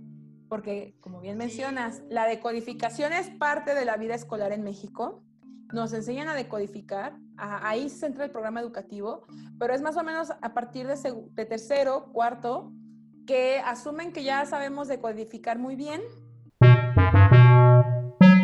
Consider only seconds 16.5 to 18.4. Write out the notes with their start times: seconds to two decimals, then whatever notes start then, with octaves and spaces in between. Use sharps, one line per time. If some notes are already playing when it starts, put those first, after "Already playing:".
16.61 B2
16.97 F#2
17.14 G2
17.31 B2
18.21 F#3